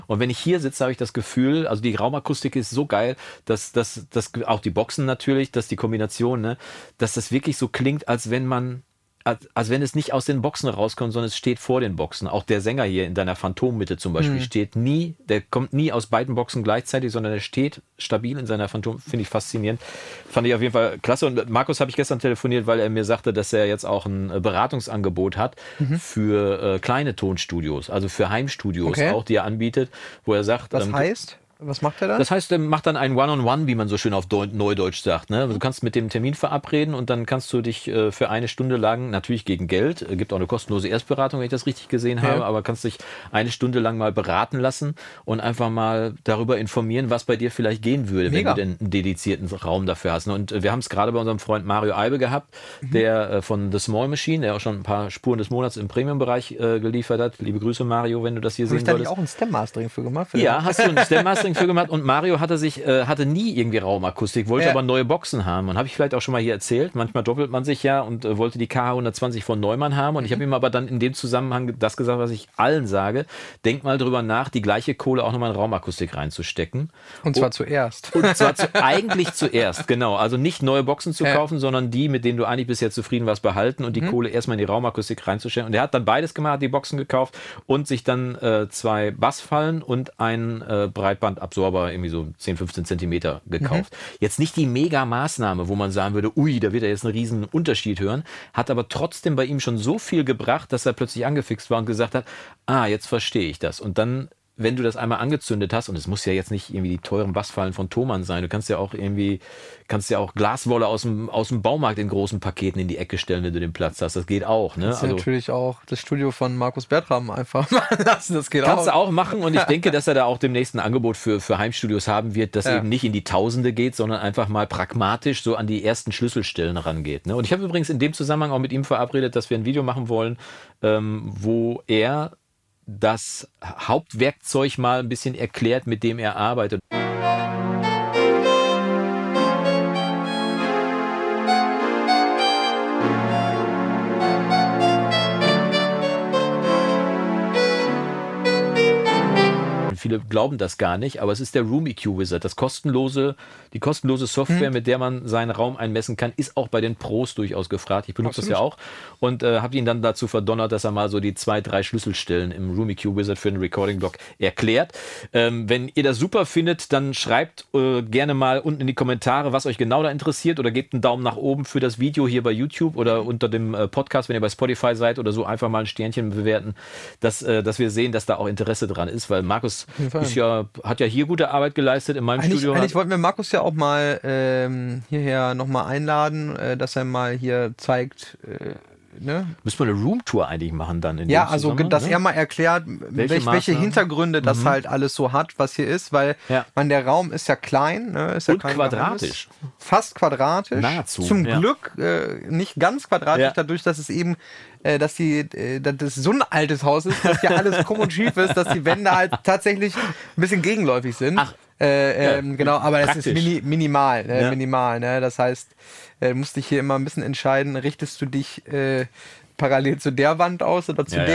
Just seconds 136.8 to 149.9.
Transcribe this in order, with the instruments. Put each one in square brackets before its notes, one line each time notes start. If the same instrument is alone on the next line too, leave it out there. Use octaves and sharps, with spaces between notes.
[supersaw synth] A#2 F#3 A#3 [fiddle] E4
[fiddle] F4
A4
[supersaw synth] G3 C4 F4 [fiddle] A#4
[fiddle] C5
[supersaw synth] F3 A3 C#4 [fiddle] C5
[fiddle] C#5
G5
G#5
[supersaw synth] A3 C4 F4 G#4
[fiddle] F#5
[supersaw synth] A#3 D4 F4 G#4 C5
[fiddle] F#5
G5
[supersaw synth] A#2 F#3 A3 C#4 F4
[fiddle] F5
[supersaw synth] A#2 F3 A3 C#4 F4 [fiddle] F#5
[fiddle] F#5
F5
E5
[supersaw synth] D3 F#3 A3 [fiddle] D5
[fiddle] D5
C#5
C5
[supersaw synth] F#3 A3 C#4 E4 [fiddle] C5
[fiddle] B4
[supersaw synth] D3 F#3 B3
[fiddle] B4
A#4
[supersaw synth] C#3 E3 G3 C4 [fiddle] A4
[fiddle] G4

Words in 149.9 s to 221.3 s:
Und viele glauben das gar nicht, aber es ist der Room EQ Wizard. Das kostenlose, die kostenlose Software, hm. mit der man seinen Raum einmessen kann, ist auch bei den Pros durchaus gefragt. Ich benutze Absolut. das ja auch und äh, habe ihn dann dazu verdonnert, dass er mal so die zwei, drei Schlüsselstellen im Room EQ Wizard für den Recording-Blog erklärt. Ähm, wenn ihr das super findet, dann schreibt äh, gerne mal unten in die Kommentare, was euch genau da interessiert oder gebt einen Daumen nach oben für das Video hier bei YouTube oder unter dem äh, Podcast, wenn ihr bei Spotify seid oder so, einfach mal ein Sternchen bewerten, dass, äh, dass wir sehen, dass da auch Interesse dran ist, weil Markus ist ja, hat ja hier gute Arbeit geleistet in meinem eigentlich, Studio. Eigentlich wollten wir Markus ja auch mal ähm, hierher nochmal einladen, äh, dass er mal hier zeigt, äh, ne? Müssen wir eine Roomtour eigentlich machen dann in Ja, also dass ne? er mal erklärt, welche, welche? Hintergründe das halt alles so hat, was hier ist, weil Ja. man, der Raum ist ja klein, ne? ist ja Und quadratisch. Geheimnis. Fast quadratisch. Nahezu, Zum ja. Glück äh, nicht ganz quadratisch, Ja. dadurch, dass es eben, äh, dass die, äh, dass das so ein altes Haus ist, dass hier alles krumm und schief ist, dass die Wände halt tatsächlich ein bisschen gegenläufig sind. Ach. Äh, ähm, Ja, genau, aber das ist praktisch. mini, minimal, ne? Ja. minimal. Ne? Das heißt, äh, musst dich hier immer ein bisschen entscheiden, richtest du dich äh, parallel zu der Wand aus oder zu Ja, der?